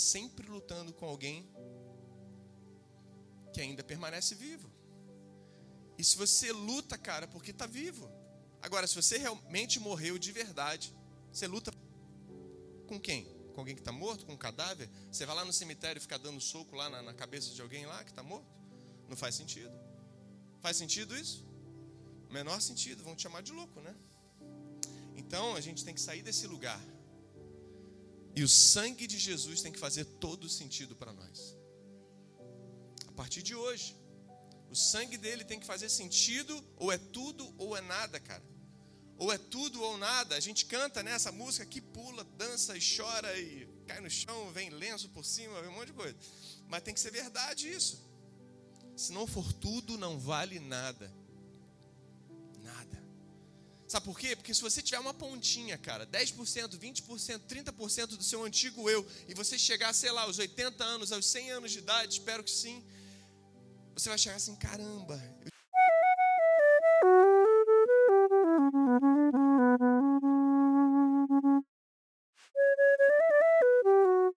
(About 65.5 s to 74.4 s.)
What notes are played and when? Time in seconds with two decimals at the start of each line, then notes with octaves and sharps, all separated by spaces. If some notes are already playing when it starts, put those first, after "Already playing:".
65.74 F#5
65.89 E5
66.03 F#5
66.17 F#5
66.39 E5
66.59 D5
66.81 E5
67.02 F#4
67.23 G4
67.45 A4
67.66 A4
67.87 B4
68.09 G4
68.30 G4
68.44 E4
68.58 C#4
68.72 C#4
68.87 B3
69.01 C#4
69.15 D4
69.32 B3
69.37 C#4
69.58 B3
69.79 B3
70.00 C#4
70.22 C#4
71.29 C#4
71.43 C#4
72.56 C#5
72.77 C#5
72.99 C#5
73.10 D5
73.20 E5
73.31 D5
73.41 E5
73.62 B4
73.84 G4
74.05 F#4